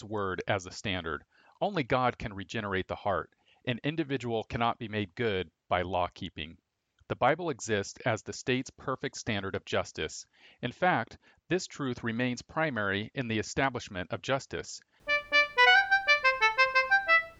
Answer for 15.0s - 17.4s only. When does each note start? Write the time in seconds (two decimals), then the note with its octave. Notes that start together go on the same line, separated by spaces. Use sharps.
15.08 D5
15.33 D5
15.58 B4
15.67 F#5
15.75 G5
15.91 G5
16.08 D5
16.24 C5
16.41 A4
16.58 C5
16.75 C5
16.91 G5
17.08 E5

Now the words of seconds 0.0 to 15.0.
word as the standard. Only God can regenerate the heart. An individual cannot be made good by law keeping. The Bible exists as the state's perfect standard of justice. In fact, this truth remains primary in the establishment of justice.